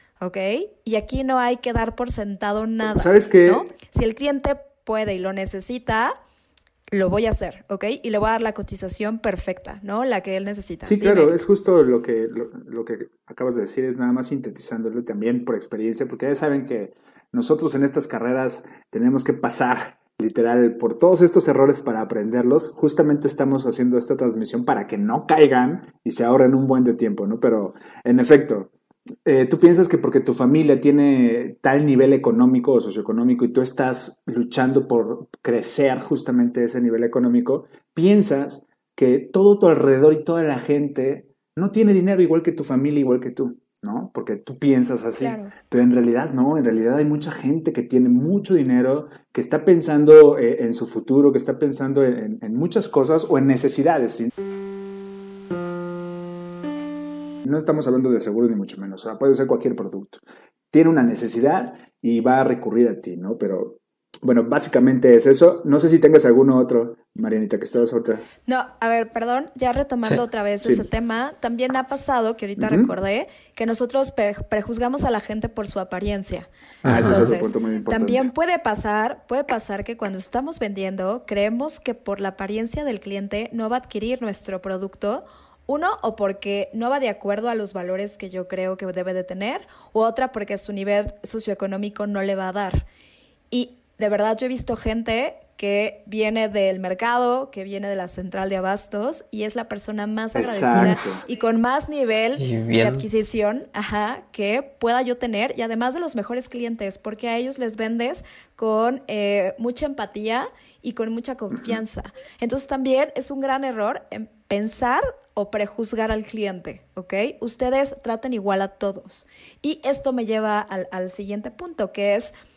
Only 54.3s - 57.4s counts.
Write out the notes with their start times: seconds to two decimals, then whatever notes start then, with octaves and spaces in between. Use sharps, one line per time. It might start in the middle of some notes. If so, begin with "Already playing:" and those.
54.38 G3
55.51 F3
56.63 D4